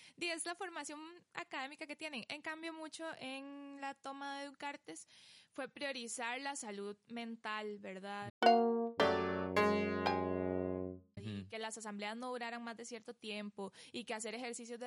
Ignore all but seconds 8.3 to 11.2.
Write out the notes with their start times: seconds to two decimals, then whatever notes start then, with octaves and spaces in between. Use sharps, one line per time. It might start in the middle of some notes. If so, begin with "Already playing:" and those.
8.42 A#3 F#4 F5
9.00 F#2 F#3 A3 G4 D5
9.56 G#3
10.06 G4 G#5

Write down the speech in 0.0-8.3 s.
es la formación académica que tienen. En cambio, mucho en la toma de Educartes fue priorizar la salud mental, ¿verdad?